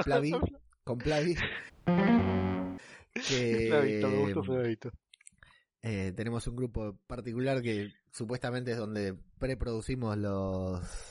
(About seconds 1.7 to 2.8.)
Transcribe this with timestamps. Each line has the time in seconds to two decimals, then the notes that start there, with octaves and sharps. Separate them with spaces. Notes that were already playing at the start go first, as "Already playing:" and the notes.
1.88 F3
1.98 G3
2.08 A#3
2.19 F#2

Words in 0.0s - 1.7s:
de Flavi, con Flavi,